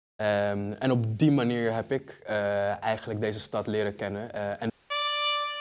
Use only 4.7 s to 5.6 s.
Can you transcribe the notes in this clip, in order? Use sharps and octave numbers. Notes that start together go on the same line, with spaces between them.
D5